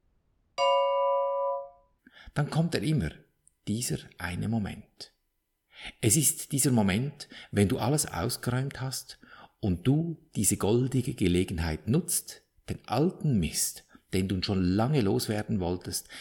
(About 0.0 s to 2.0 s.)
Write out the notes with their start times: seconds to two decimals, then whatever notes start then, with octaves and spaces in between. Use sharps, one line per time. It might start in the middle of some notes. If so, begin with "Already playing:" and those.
0.58 C#5 F5 B5 D6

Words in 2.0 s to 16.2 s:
Dann kommt er immer dieser eine Moment. Es ist dieser Moment, wenn du alles ausgeräumt hast und du diese goldige Gelegenheit nutzt, den alten Mist, den du schon lange loswerden wolltest,